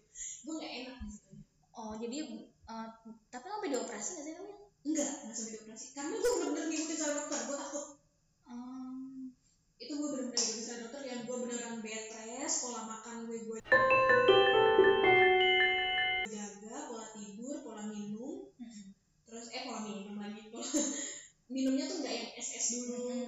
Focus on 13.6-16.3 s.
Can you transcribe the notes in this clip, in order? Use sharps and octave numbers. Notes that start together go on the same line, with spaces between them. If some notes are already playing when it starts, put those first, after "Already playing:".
C5 A6
C5 E7
B4 A6
G4 G7
A6
A4
A6
G4
A6
F#4 C7
A6
F#7
A6
A6
A6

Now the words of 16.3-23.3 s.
jaga pola tidur pola minum Mm-mm. terus eh pola minum lagi pola minumnya tuh nggak yang es dulu Mhm.